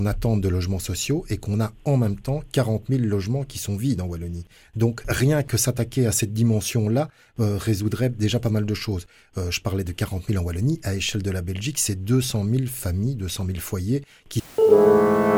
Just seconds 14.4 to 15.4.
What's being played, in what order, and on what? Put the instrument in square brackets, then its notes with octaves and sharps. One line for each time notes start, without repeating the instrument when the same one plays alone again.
[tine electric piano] A4
[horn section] G#2 E3 A3 [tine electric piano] G#4